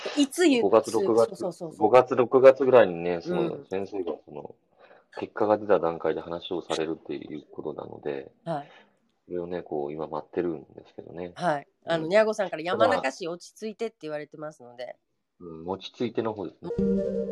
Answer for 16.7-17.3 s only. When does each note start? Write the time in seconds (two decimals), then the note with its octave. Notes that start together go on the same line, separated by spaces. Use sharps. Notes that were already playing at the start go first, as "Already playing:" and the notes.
Already playing: A#4
16.78 G3
16.96 D5
17.04 C5
17.14 A#4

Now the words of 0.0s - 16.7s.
いつ言う5月、6月、そうそうそう5月、6月ぐらいにね、そのうん。先生がその、結果が出た段階で話をされるっていうことなので、はい。それをね、こう、今待ってるんですけどね。はい。あの、うんにゃごさんから山中市落ち着いてって言われてますので、うん、持ちついての方ですね。